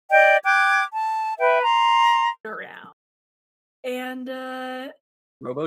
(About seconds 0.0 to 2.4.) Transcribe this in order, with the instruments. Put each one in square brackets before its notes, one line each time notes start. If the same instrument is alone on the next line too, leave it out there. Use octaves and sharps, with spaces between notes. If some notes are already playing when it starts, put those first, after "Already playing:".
[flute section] D5 D#5 G5
G5 D6 F#6 G#6
A5
B4 E5 G5
A#5 C6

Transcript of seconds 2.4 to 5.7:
around, and uh, Robo